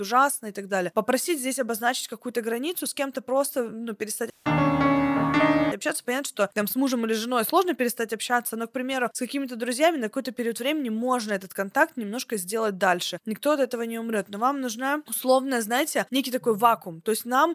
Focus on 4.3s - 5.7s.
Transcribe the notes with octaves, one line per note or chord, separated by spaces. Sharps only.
E1 D#2 D#3 D4
C#4
C#4
E1 D#2 D#3
D4
D#4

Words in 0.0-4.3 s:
ужасно и так далее. Попросить здесь обозначить какую-то границу, с кем-то просто, ну, перестать